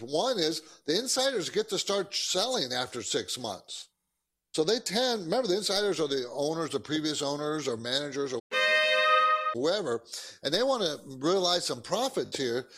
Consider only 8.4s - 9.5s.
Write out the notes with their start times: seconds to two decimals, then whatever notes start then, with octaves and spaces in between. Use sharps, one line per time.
8.52 C5 D#5
9.04 D#6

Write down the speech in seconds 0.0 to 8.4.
One is the insiders get to start selling after six months. So they tend, remember the insiders are the owners, the previous owners or managers or